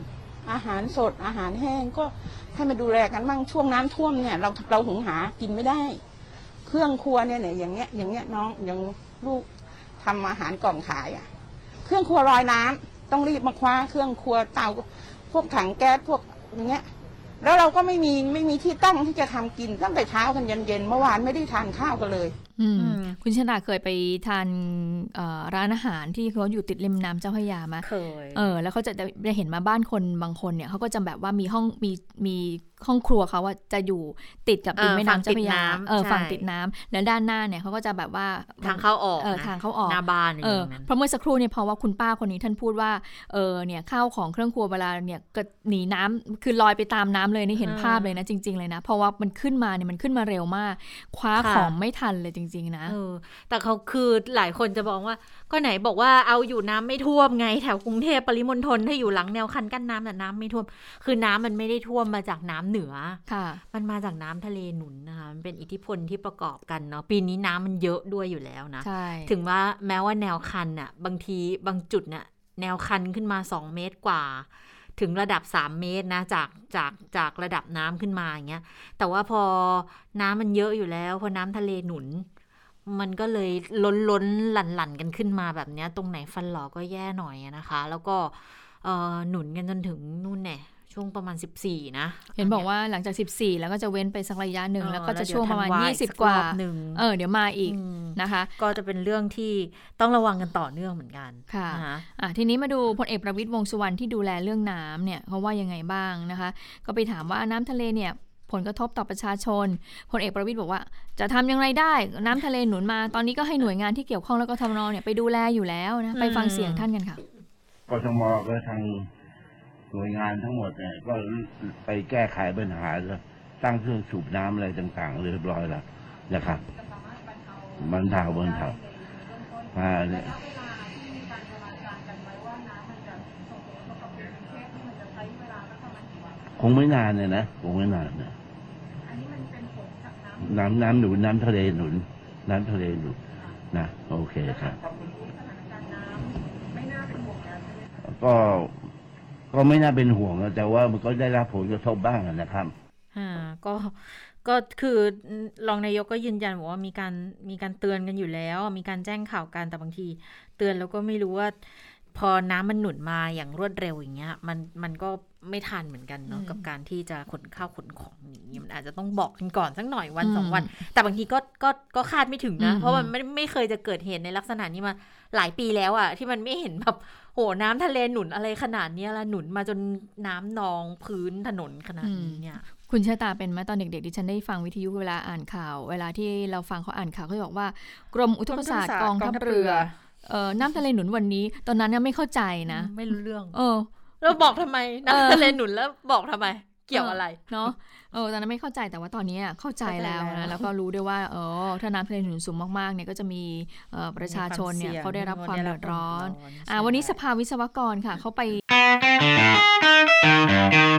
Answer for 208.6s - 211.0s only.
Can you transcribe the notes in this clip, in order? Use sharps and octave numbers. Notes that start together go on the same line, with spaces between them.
B3
C4
D3
A2
G#4
D#4
E5
D#3
G2
D#3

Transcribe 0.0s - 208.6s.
อาหารสดอาหารแห้งก็ให้มาดูแลกันบ้างช่วงน้ำท่วมเนี่ย เราเราหุงหากินไม่ได้เครื่องครัวเนี่ยเนี่ยอย่างเงี้ยอย่างเงี้ยน้องอย่างลูกทำอาหารกล่องขายอะเครื่องครัวลอยน้ำต้องรีบมาคว้าเครื่องครัวเตาพวกถังแก๊สพวกอย่างเงี้ยแล้วเราก็ไม่มีไม่มีที่ตั้งที่จะทำกินตั้งแต่เช้ากันยันเย็นเมื่อวานไม่ได้ทานข้าวกันเลยคุณชนาเคยไปทานเอ่อร้านอาหารที่เขาอยู่ติดริมน้ำเจ้าพระยามาเคยเออแล้วเขาจะได้เห็นมาบ้านคนบางคนเนี่ยเขาก็จะแบบว่ามีห้องมีมีห้องครัวเขาว่าจะอยู่ติดกับริมแม่น้ำเจ้าพระยาเออเออฝั่ฝั่งงติติดดน้ำน้ำแล้วด้านหน้าเนี่ยเขาก็จะแบบว่าทางเข้าออกเออนะทางเข้าออกหน้าบ้านอเอย่างอนั้นเพราะเมื่อสักครู่เนี่ยเพราะว่าคุณป้าคนนี้ท่านพูดว่าเออเนี่ยข้าวของเครื่องครัวเวลาเนี่ยก็หนีน้ำคือลอยไปตามน้ำเลยนี่เห็นเออภาพเลยนะจริง ๆเลยนะเพราะว่ามันขึ้นมาเนี่ยมันขึ้นมาเร็วมากคว้าค่ะของไม่ทันเลยจริงๆ นะเออแต่เขาคือหลายคนจะบอกว่าก็ไหนบอกว่าเอาอยู่น้ำไม่ท่วมไงแถวกรุงเทพปริมณฑลถ้าอยู่หลังแนวคันกั้นน้ำแต่น้ำไม่ท่วมคือน้ำมันไม่ได้ท่วมมาจากน้ำเหนือค่ะ มันมาจากน้ำทะเลหนุนนะคะมันเป็นอิทธิพลที่ประกอบกันเนาะปีนี้น้ำมันเยอะด้วยอยู่แล้วนะใช่ถึงว่าแม้ว่าแนวคันน่ะบางทีบางจุดน่ะ แนวคันขึ้นมา 2 เมตรกว่า ถึงระดับ 3 เมตรนะจากจากจากระดับน้ำขึ้นมาอย่างเงี้ย แต่ว่าพอน้ำมันเยอะอยู่แล้ว พอน้ำทะเลหนุนมันก็เลยล้นล้นหลั่นหลั่นกันขึ้นมาแบบเนี้ยตรงไหนฟันหลอก็แย่หน่อยอะนะคะ แล้วก็เอ่อหนุนกันจนถึงนู่นเนี่ยช่วงประมาณ 14 นะ เห็นบอกว่าหลังจาก 14 แล้วก็จะเว้นไปสักระยะหนึ่งเออแล้วก็จะแล้วเดี๋ยวช่วงประมาณธันวาอีกสัก20 กว่ารอบหนึ่งเออเดี๋ยวมาอีกอืมนะคะ ก็จะเป็นเรื่องที่ ต้องระวังกันต่อเนื่องเหมือนกันค่ะนะคะอะทีนี้มาดูพลเอกประวิตยวงษ์สุวรรณที่ดูแลเรื่องน้ำเนี่ยเขาว่ายังไงบ้างนะคะก็ไปถามว่าน้ำทะเลเนี่ยผลกระทบต่อประชาชนพลเอกประวิตยบอกว่าจะทำอย่างไรได้น้ำทะเลหนุนมาตอนนี้ก็ให้หน่วยงานที่เกี่ยวข้องแล้วก็ทมนเนี่ยไปดูแลอยู่แล้วนะไปฟังเสียงท่านกันค่ะกทมก็ทางหน่วยงานทั้งหมดเนี่ยก็ไปแก้ไขปัญหาแล้วตั้งเครื่องสูบน้ำอะไรต่างๆเรียบร้อยแล้วนะครับบรรเทาบรรเทาอ่าเนี่ยคงไม่นานเนี่ยนะคงไม่นานนะน้ำน้ำหนุนน้ำทะเลหนุนน้ำทะเลหนุนนะโอเคครับก็ก็ไม่น่าเป็นห่วงนะแต่ว่ามันก็ได้รับผลกระทบบ้างอะนะครับอ่าก็ก็คือรองนายกก็ยืนยันบอกว่ามีการมีการเตือนกันอยู่แล้ว มีการแจ้งข่าวกันแต่บางทีเตือนแล้วก็ไม่รู้ว่าพอน้ำมันหนุนมาอย่างรวดเร็วอย่างเงี้ย มันมันก็ไม่ทันเหมือนกันเนาะอืมกับการที่จะขนข้าวขนของอย่างนี้มันอาจจะต้องบอกกันก่อนสักหน่อยวันอืมสองวันแต่บางทีก็ก็ก็คาดไม่ถึงนะอืมเพราะมันไม่ไม่เคยจะเกิดเหตุในลักษณะนี้มาหลายปีแล้วอะที่มันไม่เห็นแบบโหน้ำทะเลหนุนอะไรขนาดเนี้ยละหนุนมาจนน้ำนองพื้นถนนขนาดนี้เนี่ยคุณชะตาเป็นไหมตอนเด็กๆดิฉันได้ฟังวิทยุเวลาอ่านข่าว เวลาที่เราฟังเขาอ่านข่าวเขาจะบอกว่ากรมอุทกศาสตร์กองทัพเรือเออน้ำทะเลหนุนวันนี้ ตอนนั้นเนี่ยไม่เข้าใจนะ ไม่รู้เรื่อง เออแล้วบอกทำไมเออน้ำทะเลหนุนแล้วบอกทำไมเกี่ยวอะไรเนาะเออตอนนั้นไม่เข้าใจแต่ว่าตอนนี้อะเข้าใจแล้วเข้าใจแล้นะวแล้วก็รู้ด้วยว่าเออถ้าน้ำทะเลหนุนสูงมากๆเนี่ยก็จะมีเอ่อประชาชนเนี่ยมีความเสี่ยงเขาได้รับความได้รัเดืบอดร้อนความเดือดร้อนอ่าใช่วันนี้สภาวิศวกรค่ะเขาไป